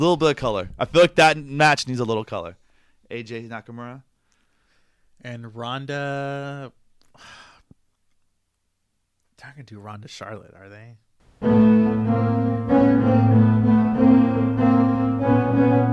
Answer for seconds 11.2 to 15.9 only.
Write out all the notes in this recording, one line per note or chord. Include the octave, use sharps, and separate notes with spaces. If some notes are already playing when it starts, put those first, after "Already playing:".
A2 A3 B3
A#3 C4
A2 B3 C#4
A#3 C4
A3 B3
A3 B3
A2 A#3 C4
A#3 C4
A#2 B3 C#4
B3 C#4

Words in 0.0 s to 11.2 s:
little bit of color. I feel like that match needs a little color. AJ Nakamura. And Ronda, they're gonna do Ronda Charlotte, are they?